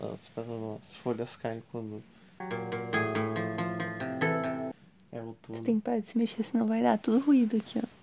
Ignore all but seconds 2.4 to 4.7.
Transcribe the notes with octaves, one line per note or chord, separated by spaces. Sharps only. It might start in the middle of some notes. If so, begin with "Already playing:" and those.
Already playing: F#3 G4
A#2
A#2
A2 G#4
A2
F3
F3
F3
C3
E3 A4
C3